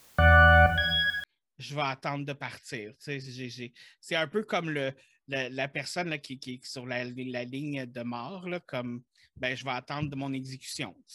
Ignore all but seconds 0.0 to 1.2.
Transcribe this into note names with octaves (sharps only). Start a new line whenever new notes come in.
E2 D5 F#5
G#6